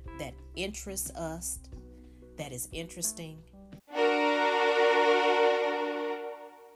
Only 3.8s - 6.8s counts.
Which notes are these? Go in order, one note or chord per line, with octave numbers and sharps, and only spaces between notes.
D4 F#4 A#4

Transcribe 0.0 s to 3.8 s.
that interests us, that is interesting,